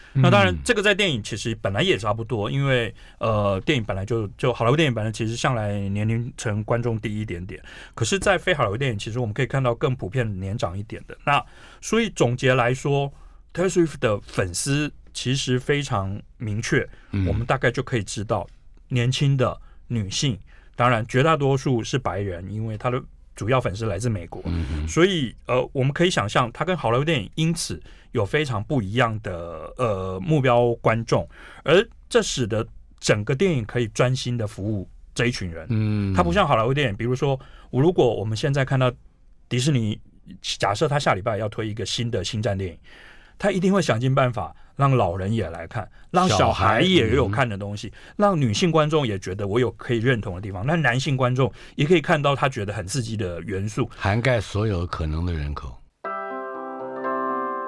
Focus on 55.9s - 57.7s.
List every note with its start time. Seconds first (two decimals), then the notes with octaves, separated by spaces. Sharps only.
56.04 G3 E5 G5
56.30 C4
56.54 E3
56.80 C3
56.96 D5
57.04 E3 C5 E5
57.29 B3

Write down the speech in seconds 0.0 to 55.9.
那当然，这个在电影其实本来也差不多，因为呃，电影本来就就好莱坞电影本来其实向来年龄层观众低一点点，可是，在非好莱坞电影，其实我们可以看到更普遍年长一点的。那所以总结来说。Taylor Swift 的粉丝其实非常明确，我们大概就可以知道，年轻的女性，当然绝大多数是白人，因为她的主要粉丝来自美国，所以呃，我们可以想象，他跟好莱坞电影因此有非常不一样的呃目标观众，而这使得整个电影可以专心的服务这一群人。嗯，他不像好莱坞电影，比如说，我如果我们现在看到迪士尼，假设他下礼拜要推一个新的星战电影。他一定会想尽办法让老人也来看，让小孩也有看的东西，让女性观众也觉得我有可以认同的地方，那男性观众也可以看到他觉得很刺激的元素，涵盖所有可能的人口。